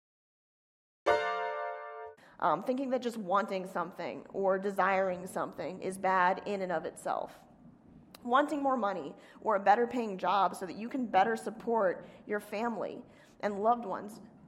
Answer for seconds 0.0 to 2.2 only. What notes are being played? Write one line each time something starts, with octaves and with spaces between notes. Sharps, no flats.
A4 C5 D5 F5 A#5 F#6